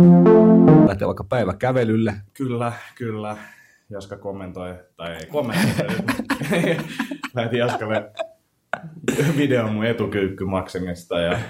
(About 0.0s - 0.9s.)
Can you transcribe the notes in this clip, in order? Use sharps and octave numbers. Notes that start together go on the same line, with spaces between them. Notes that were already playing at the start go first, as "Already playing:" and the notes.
Already playing: F3 C4
A3
D#3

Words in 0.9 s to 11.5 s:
lähteä vaikka päivä kävelylle. Kyllä, kyllä. Jaska kommentoi, tai ei kommentoi. Lähetin Jaskalle videon mun etukyykky maksimista ja